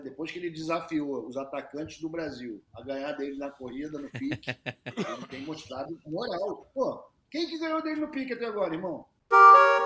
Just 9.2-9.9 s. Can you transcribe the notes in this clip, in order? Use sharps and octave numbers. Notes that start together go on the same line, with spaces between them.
G4 A#4
A#4 C#5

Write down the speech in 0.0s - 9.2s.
Depois que ele desafiou os atacantes do Brasil a ganhar dele na corrida, no pique, ele tem mostrado moral. Pô, quem que ganhou dele no pique até agora, irmão?